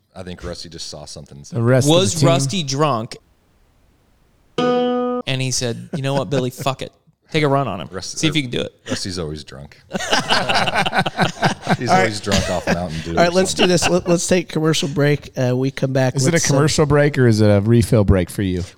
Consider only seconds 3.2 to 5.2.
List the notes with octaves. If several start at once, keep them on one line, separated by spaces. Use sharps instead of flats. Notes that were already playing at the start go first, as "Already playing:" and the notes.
B3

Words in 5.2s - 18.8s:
And he said, "You know what, Billy? Fuck it, take a run on him. Rusty- See if you can do it." Rusty's always drunk. he's always drunk off Mountain Dew. All right, let's do this. Let, us take a commercial break. Uh, we come back. Is it a let's, uh, commercial break or is it a refill break for you?